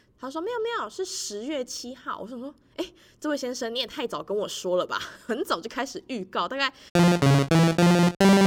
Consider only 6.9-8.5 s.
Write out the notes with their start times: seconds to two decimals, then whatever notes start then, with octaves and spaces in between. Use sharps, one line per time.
6.95 F3
7.22 C#3
7.51 E3
7.78 F3
8.20 G3